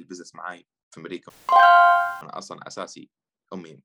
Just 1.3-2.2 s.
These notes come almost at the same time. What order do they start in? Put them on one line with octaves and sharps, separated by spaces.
C6 F5 G5 G6 F6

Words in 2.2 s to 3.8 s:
وأنا أصلا أساسي أمي